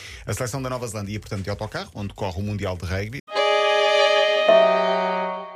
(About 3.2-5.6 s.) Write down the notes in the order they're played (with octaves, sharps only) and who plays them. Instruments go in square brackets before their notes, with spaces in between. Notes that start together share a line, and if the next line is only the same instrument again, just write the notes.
[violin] G#4 D5 [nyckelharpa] D#5 [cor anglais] G#5
[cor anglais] F#3 [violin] G4 [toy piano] E5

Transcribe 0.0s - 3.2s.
A seleção da Nova Zelândia ia, portanto, de autocarro, onde corre o Mundial de Rugby.